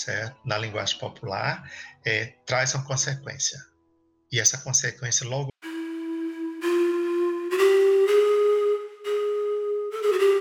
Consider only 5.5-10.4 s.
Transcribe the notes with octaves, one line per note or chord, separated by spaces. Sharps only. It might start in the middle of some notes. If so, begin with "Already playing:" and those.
E4
F4
F#4
G4
G#4
G#4
A4
G#4
F#4
G4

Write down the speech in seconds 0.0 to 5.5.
certo? Na linguagem popular, é, traz uma consequência. E essa consequência logo,